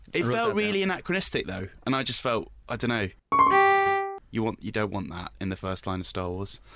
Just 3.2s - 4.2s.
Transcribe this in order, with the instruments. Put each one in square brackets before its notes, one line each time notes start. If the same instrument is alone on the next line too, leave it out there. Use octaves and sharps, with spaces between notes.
[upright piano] C#6
C6
[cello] G4 [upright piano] C#6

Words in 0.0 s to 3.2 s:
It felt that really down. anachronistic though, and I just felt I don't know.